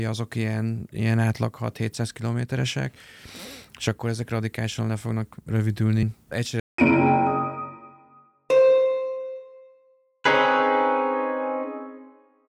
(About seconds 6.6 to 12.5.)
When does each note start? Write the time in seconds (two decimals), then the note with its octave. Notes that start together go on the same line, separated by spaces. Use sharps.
6.78 F#1 E4 F4 D7 D#7
6.97 G5
7.27 D#6
8.50 C5
10.25 C4 C#4 D#4 G#4 B4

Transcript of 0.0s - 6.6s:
azok ilyen, ilyen átlag 6-700 kilométeresek és akkor ezek radikálisan le fognak rövidülni. Egyszer